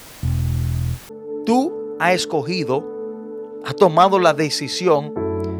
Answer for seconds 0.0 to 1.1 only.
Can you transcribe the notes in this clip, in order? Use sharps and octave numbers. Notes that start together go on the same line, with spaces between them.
E1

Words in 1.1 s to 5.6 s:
tú has escogido, has tomado la decisión